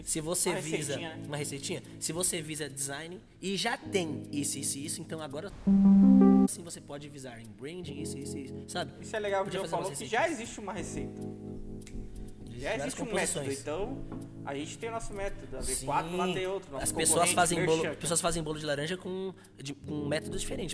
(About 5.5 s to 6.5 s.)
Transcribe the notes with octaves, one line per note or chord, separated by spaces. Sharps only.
G3
G3
C4
G4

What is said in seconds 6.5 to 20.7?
sim você pode visar em branding, isso, isso, isso, sabe? Isso é legal que o Podia Joe fazer falou umas que já existe uma receita. Já existe um método, então a gente tem o nosso método. A V4 Sim. lá tem outro. As pessoas fazem bolo, Merchan. pessoas fazem bolo de laranja com, de- com métodos diferentes.